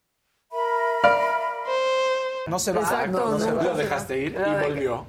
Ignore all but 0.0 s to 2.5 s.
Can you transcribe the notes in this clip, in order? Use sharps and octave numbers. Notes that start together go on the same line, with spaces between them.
A#4 E5 B5
D5 F5 F6
C5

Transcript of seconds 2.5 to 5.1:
No se va. Exacto, no, Lo dejaste ir y volvió.